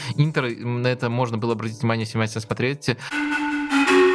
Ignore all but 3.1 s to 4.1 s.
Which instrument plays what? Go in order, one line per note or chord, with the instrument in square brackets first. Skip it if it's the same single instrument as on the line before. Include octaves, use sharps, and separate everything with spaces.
[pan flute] D4
D4
D4
C#4
F#4